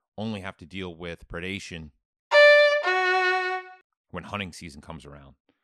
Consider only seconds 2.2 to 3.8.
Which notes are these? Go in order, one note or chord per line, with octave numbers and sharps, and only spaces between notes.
D5
F#4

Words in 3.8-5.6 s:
when hunting season comes around.